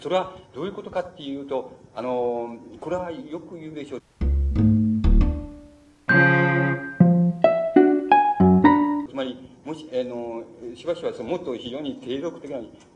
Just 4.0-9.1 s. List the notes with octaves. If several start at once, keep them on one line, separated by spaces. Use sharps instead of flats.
C#2
G#2 A3
D1
D4
C#3 F3 G6
F3
E5
D4 F#4
G#5
F#2
D4 A#5 B5